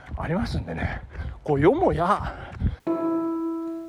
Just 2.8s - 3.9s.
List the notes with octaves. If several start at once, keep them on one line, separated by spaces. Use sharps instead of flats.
E4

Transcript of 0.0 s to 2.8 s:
ありますんでね、こう、よもや、